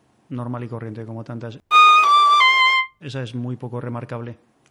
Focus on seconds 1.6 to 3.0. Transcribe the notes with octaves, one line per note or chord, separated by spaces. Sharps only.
D#6
D6
C6